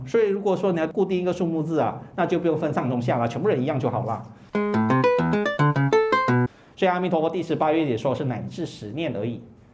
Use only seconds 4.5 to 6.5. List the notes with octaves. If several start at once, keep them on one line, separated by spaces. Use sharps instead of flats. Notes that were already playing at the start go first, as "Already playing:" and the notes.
G#3
A2
C3
B4
E2
G#3
D5
D3
C#3
A4
C5
B2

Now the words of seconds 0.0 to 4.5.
所以如果说你要固定一个数目字啊，那就不用分上中下了，全部人一样就好了。